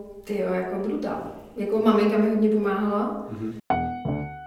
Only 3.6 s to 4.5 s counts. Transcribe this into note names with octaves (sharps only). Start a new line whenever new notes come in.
E1 F#5
D2 D3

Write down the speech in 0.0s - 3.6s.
ty jo, jako brutál. Jako maminka mi hodně pomáhala Mhm.